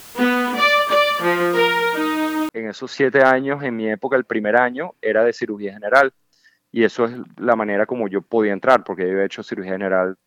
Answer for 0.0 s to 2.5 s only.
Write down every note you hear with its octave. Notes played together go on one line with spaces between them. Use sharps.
B3
D5
D5
F3
A#4
D#4